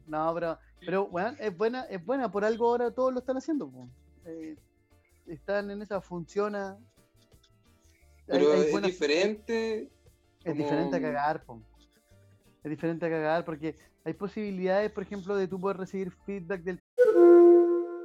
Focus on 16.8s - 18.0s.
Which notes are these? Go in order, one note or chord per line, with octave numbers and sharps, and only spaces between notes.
B4
A4
F4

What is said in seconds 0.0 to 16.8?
No, pero, pero bueno, es buena, es buena, por algo ahora todos lo están haciendo. Eh, están en esa, funciona. Hay- Pero hay es buenas- diferente. Es como- diferente a cagar, po. Es diferente a cagar porque hay posibilidades, por ejemplo, de tú poder recibir feedback del